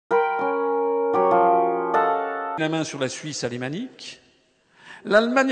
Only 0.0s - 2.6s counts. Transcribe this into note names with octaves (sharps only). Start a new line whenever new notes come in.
A#4 G5 B5 C6
C#4 G#5
F#3 G4 C#5
F3
A4 D#5 F5 F#5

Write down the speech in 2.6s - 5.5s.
la main sur la Suisse alémanique. L'Allemagne